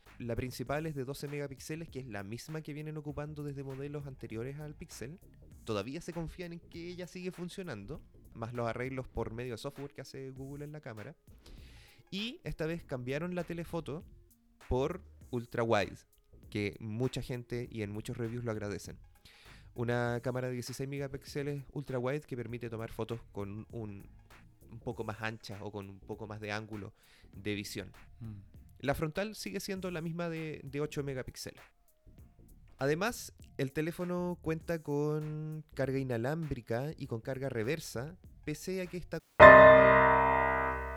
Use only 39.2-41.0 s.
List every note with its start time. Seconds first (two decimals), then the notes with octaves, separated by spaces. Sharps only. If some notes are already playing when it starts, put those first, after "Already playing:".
39.40 C2 D#5 C6 A6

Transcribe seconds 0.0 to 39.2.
La principal es de 12 megapíxeles, que es la misma que vienen ocupando desde modelos anteriores al Pixel. Todavía se confían en que ella sigue funcionando, más los arreglos por medio de software que hace Google en la cámara. Y esta vez cambiaron la telefoto por ultra wide, que mucha gente y en muchos reviews lo agradecen. Una cámara de 16 megapíxeles ultra wide que permite tomar fotos con un un poco más ancha o con un poco más de ángulo de visión. Mm. La frontal sigue siendo la misma de, 8 megapíxeles. Además, el teléfono cuenta con carga inalámbrica y con carga reversa, pese a que está